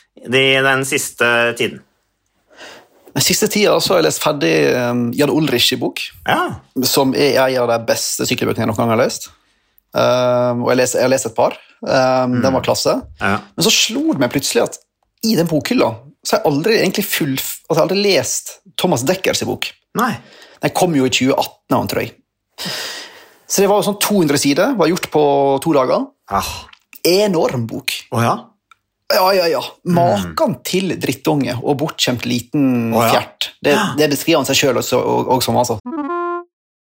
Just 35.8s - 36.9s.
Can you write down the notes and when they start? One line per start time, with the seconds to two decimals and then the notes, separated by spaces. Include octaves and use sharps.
35.86 B3
35.92 E4
35.97 D4
36.03 C#4
36.08 F4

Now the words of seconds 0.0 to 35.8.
de- den siste tiden? Den siste tida har jeg lest ferdig Jan Ulrich i bok, Ja. som er en av de beste sykkelbøkene jeg noen gang har lest. Og jeg, leser, jeg har lest et par. Um, Den var klasse. ja. Men så slo det meg plutselig at i den bokhylla så har jeg aldri egentlig full, altså jeg har aldri lest Thomas Deckers bok. Nei. Den kom jo i 2018, tror jeg. Så det var jo sånn 200 sider, var gjort på to dager. Ah. Enorm bok. Oh, ja? Ja, ja, ja. Maken til drittunge og bortskjemt liten oh, ja. fjert. Det, det beskriver han seg sjøl også, og, og som, altså.